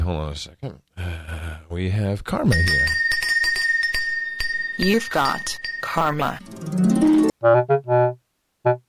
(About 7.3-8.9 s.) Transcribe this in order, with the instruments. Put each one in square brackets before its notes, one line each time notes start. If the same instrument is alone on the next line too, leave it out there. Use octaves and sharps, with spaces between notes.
[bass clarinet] A#2
B2
C#3
B2
B2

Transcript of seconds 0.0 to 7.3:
Hold on a second. Uh, we have Karma here. You've got karma.